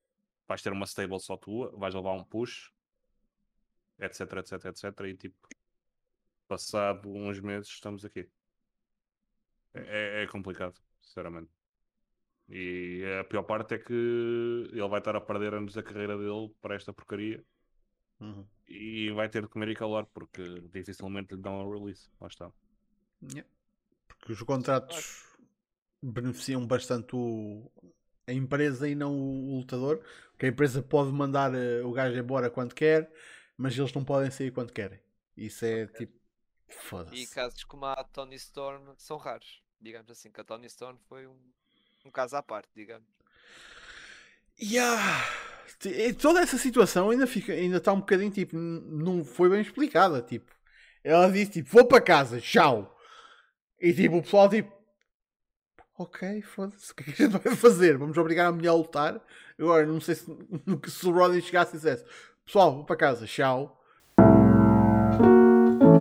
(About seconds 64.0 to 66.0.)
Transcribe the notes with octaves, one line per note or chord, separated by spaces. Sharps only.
C2 A2
A#3 F#4
E3 A3 C#4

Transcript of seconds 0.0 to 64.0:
vais ter uma stable só tua, vais levar um push, etc, etc, etc. E tipo, passado uns meses, estamos aqui. É, é complicado, sinceramente. E a pior parte é que ele vai estar a perder anos da carreira dele para esta porcaria Uhum. e vai ter de comer e calar porque dificilmente lhe dão a release. Lá está. Yeah. Porque os contratos beneficiam bastante o- a empresa e não o lutador. Porque a empresa pode mandar eh, o gajo embora quando quer, mas eles não podem sair quando querem. Isso é tipo. E Foda-se. casos como a Tony Storm são raros. Digamos assim, que a Tony Storm foi um, um caso à parte, digamos. Yeah. Toda essa situação ainda fica, ainda está um bocadinho tipo, não foi bem explicada. Tipo, ela disse tipo, vou para casa, tchau. E tipo, o pessoal tipo, ok, foda-se, o que é que a gente vai fazer? Vamos obrigar a mulher a lutar? Agora, não sei se, se o Roddy chegasse e dissesse, pessoal, vou para casa, tchau.